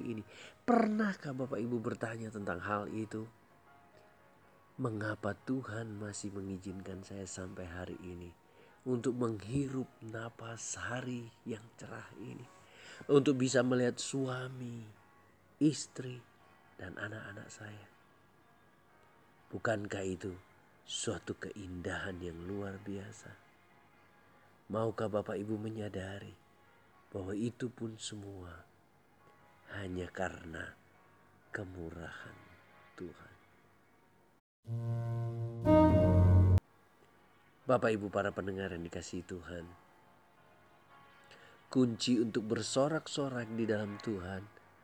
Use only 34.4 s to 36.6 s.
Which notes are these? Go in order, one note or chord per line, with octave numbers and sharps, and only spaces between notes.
A#2
F2 D#4
F1 F#2